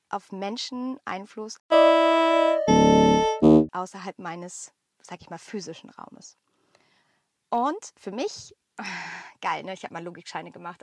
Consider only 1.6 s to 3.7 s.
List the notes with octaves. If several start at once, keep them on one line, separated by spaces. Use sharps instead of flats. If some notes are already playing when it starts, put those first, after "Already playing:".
E4 D5 D#5
D1 A4
D#2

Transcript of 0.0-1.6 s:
auf Menschen Einfluss